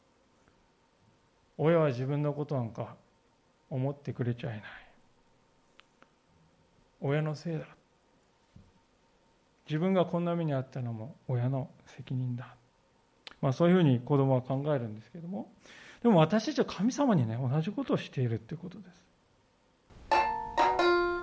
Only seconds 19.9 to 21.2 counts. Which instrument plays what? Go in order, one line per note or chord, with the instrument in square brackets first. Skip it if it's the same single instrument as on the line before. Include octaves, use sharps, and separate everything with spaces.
[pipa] A#3 F4 A5
B2 E4 A#5
F4